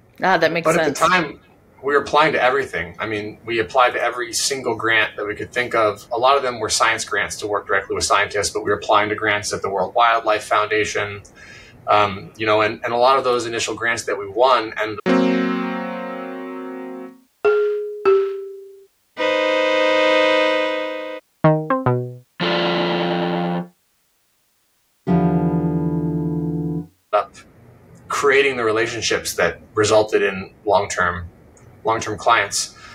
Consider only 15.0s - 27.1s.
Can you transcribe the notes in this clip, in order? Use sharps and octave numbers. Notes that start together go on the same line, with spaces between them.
F#3 A#3 C4
G#4
G4
D#4 B4 C5
D#3
C4
B2
F3 F4 A4 D5
E2 D3 E3 F3 G4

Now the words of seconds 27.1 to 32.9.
up creating the relationships that resulted in long term long term clients.